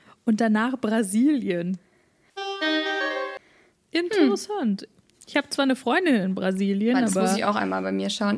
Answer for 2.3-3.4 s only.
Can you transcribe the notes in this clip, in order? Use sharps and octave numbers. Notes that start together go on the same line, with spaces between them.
G4
D#4
G4
C#5
C5